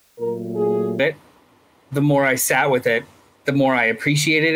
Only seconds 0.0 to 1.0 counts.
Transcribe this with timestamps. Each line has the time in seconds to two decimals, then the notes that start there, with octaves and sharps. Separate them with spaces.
0.19 A#2 F#3 A3 A#4
0.56 G#4